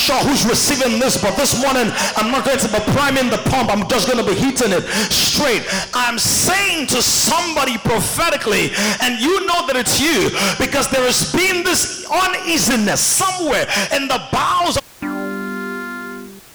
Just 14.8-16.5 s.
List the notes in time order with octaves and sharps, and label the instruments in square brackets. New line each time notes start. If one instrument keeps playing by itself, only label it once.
[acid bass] G3 [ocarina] B3 [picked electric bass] D4 [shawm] F4